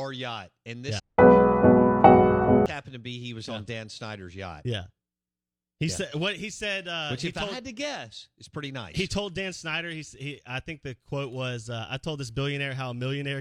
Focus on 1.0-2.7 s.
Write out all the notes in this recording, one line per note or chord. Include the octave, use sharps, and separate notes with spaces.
B1 B2 G#3 B3 B4 B5
B1 B2 G#3 B3
B1 B2 G#3 B3 F#4 F#5
B2 G#3 B3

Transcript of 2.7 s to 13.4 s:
happened to be he was on Dan Snyder's yacht. yeah. He Yeah. said what he said. Uh, Which, he if told, I had to guess, is pretty nice. he told Dan Snyder. He's, he, I think the quote was, uh, "I told this billionaire how a millionaire